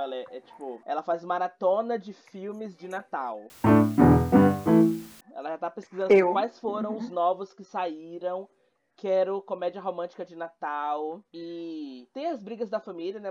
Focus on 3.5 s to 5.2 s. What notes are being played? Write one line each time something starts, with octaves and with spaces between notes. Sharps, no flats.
A2 A3 D4
E1 E2 D3
G2 D3 G3 B3
E3 A3 E4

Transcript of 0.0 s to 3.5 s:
Ela é, é tipo, ela faz maratona de filmes de Natal.